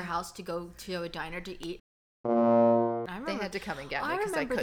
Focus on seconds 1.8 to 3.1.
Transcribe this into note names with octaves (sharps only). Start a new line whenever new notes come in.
A#2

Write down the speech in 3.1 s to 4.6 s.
And I remember they had to come and get me I 'cause I remember though.